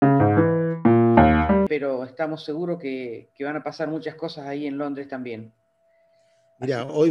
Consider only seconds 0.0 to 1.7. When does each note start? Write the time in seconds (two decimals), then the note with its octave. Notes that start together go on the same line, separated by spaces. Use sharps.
0.02 C#3
0.20 G#2
0.37 E3
0.85 A#2
1.17 D#2
1.49 G3